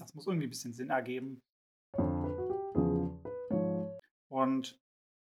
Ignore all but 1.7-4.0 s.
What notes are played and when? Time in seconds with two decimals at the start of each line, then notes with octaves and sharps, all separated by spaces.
1.94 C#5
1.98 F2 D3 F3 C5
2.24 B4
2.38 F#4
2.50 G4
2.75 E2 C#3 F3 G#4
3.25 B4
3.51 G#2 F3 C#5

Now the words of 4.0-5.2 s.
Und